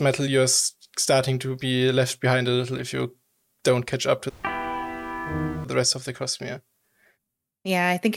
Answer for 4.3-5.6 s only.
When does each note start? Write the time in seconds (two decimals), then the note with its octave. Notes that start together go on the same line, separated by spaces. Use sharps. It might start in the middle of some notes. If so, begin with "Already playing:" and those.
4.45 B3 E4 G4
5.26 E2 D#3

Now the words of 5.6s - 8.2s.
the rest of the Cosmere. Yeah, I think